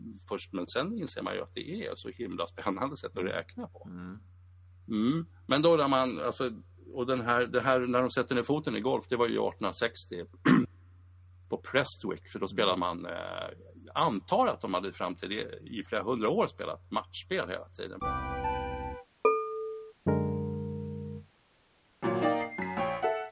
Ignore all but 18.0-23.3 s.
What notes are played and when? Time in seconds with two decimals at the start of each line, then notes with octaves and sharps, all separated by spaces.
18.01 E1 C2 B4 G5 D6
18.44 A5
19.25 A4
20.06 F#2 D3 G#3 A#4
22.03 G#1 A#2 F#3
22.22 A#3 D#4 D5 G5
22.40 C7
22.58 F#2 B6
22.77 A#1 C#5 G5
23.03 A4 E5 F#5